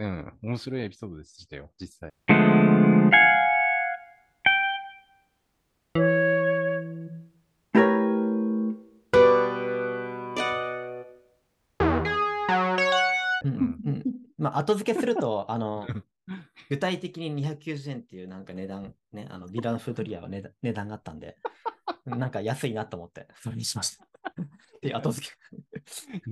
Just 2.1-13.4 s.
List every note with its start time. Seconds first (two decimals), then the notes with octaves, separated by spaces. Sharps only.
2.29 D3 F3 G#3 A3 B3
3.12 F5 F#5 G#5
4.46 G5
5.95 E3 C#5
7.75 A3 E4 G4 A#4 B4 C#5
9.13 B2 G3 B4 D5
10.36 D5 D#5 F#5
11.80 E2
12.05 G#4
12.49 F#3
12.78 C#5
12.92 F#5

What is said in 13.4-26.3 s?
ううんん。うんまあ、後付けすると、 あの、具体的に290円っていうなんか値段、ね、あの、ビラのフードリアは値段値段があったんで、なんか安いなと思って、それにしました。で、後付け。